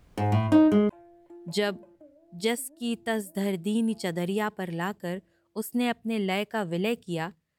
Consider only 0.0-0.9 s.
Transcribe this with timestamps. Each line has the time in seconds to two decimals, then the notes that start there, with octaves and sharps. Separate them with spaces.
0.17 G#2
0.32 A2
0.52 D#4
0.72 G#3